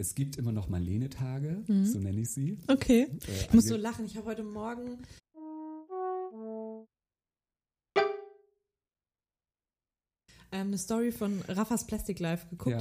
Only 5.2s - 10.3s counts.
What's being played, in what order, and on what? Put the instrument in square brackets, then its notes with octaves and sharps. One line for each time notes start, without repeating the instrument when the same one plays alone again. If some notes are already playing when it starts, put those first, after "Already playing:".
[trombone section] D#4
F#4
A3
[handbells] G4 G#4 E5 G5 D6 G6